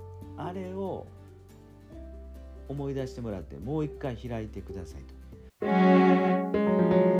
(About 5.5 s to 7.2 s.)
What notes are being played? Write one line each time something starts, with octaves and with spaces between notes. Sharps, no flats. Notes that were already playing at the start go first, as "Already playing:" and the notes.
F#3 G#3 C#4 F#4
G#3
F#3
F3
F#3